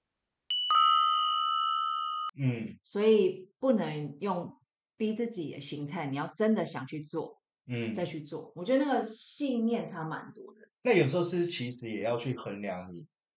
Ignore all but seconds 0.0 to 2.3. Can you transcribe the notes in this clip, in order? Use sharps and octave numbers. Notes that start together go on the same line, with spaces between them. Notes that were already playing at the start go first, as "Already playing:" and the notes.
F#7
D#6 E6